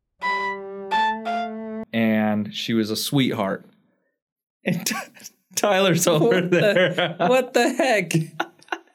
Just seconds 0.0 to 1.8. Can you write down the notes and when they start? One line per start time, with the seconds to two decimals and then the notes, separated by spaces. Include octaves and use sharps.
0.23 G3 B5
0.92 A3 A5
1.26 F5